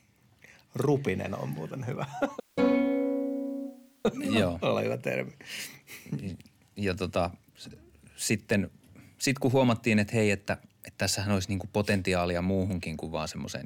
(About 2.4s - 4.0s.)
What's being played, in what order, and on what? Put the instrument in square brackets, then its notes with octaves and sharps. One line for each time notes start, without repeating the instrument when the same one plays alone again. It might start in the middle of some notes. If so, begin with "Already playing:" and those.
[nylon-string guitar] B3 C#4 C#5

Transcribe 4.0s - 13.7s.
Joo. Olla hyvä termi. Ja tota, sitten sit kun huomattiin, että hei, että, että tässähän olisi niinku potentiaalia muuhunkin kuin vaan semmoiseen